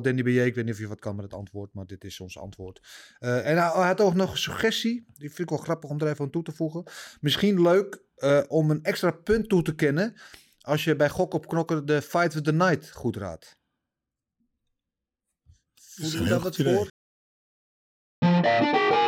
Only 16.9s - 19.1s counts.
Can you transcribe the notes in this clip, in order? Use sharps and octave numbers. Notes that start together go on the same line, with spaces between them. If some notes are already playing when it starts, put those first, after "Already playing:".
F3
D5 F5
D4
G#4 G5
A#4 G#5